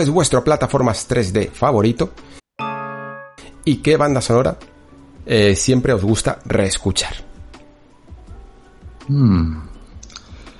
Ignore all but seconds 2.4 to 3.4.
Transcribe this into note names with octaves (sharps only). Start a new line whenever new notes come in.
C#3 A3 C#5 A5 D6 D#6 D#7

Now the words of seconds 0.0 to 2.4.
es vuestro plataformas 3D favorito